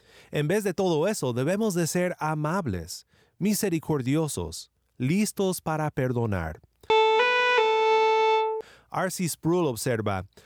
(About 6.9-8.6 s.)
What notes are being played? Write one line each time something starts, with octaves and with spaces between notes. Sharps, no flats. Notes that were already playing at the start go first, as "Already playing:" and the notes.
Already playing: A4
B4
A4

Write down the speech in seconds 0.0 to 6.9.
En vez de todo eso, debemos de ser amables, misericordiosos, listos para perdonar.